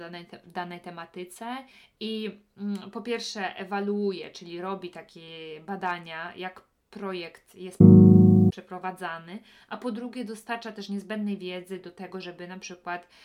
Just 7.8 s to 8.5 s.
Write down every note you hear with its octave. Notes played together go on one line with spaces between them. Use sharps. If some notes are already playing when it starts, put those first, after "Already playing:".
Already playing: G#2 D#3 F#3 A#3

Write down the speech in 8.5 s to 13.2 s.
przeprowadzany, a po drugie dostarcza też niezbędnej wiedzy do tego, żeby na przykład